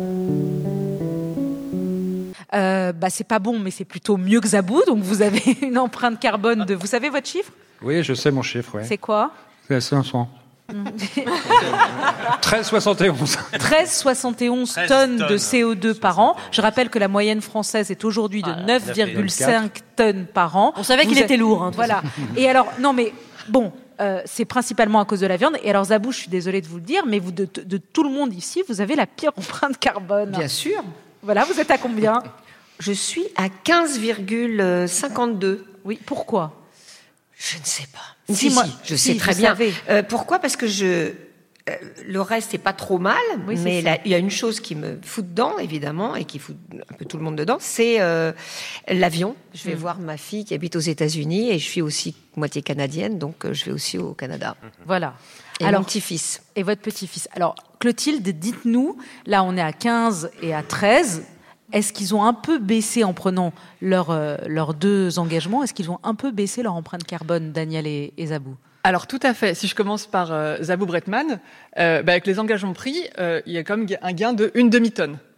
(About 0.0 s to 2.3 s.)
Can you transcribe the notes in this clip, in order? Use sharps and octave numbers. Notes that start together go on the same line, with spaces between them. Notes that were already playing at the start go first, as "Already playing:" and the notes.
Already playing: F#3
D3
G3
E3
C#4
F#3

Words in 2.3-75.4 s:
euh, bah, c'est pas bon, mais c'est plutôt mieux que Zabou. Donc, vous avez une empreinte carbone de. Vous savez votre chiffre? Oui, je sais mon chiffre, ouais. C'est quoi? C'est 500. 13,71. 13,71 13 tonnes tonnes. de CO2 par an. Je rappelle que la moyenne française est aujourd'hui de 9,5 tonnes par an. On savait qu'il était lourd. hein, Voilà. Et alors, non, mais bon, euh, c'est principalement à cause de la viande. Et alors, Zabou, je suis désolée de vous le dire, mais vous, de, de tout le monde ici, vous avez la pire empreinte carbone. Bien sûr. Voilà, vous êtes à combien? Je suis à 15,52. Oui, pourquoi? Je ne sais pas. Si, Si, moi- si, je si, sais très bien. Euh, pourquoi? Parce que je euh, le reste c'est pas trop mal, Oui, mais il y a une chose qui me fout dedans évidemment et qui fout un peu tout le monde dedans, c'est euh, l'avion. Je vais Mm. voir ma fille qui habite aux États-Unis et je suis aussi moitié canadienne, donc je vais aussi au Canada. Voilà. Et Alors, mon petit-fils. Et votre petit-fils. Alors, Clotilde, dites-nous, là on est à 15 et à 13, est-ce qu'ils ont un peu baissé en prenant leur, euh, leurs deux engagements? Est-ce qu'ils ont un peu baissé leur empreinte carbone, Daniel et, et Zabou? Alors tout à fait. Si je commence par euh, Zabou Bretman, euh, bah, avec les engagements pris, il y a quand même un gain de une demi-tonne.